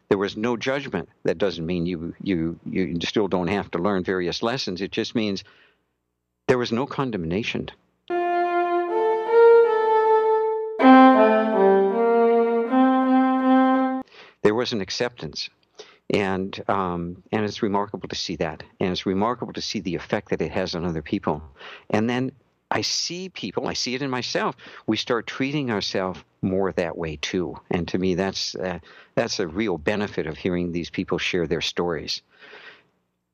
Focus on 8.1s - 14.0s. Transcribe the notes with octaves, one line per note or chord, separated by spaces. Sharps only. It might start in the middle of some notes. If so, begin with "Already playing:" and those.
Already playing: F4
A4
A#4
A4
C4
A3
G3
A#3
C4
C4
C4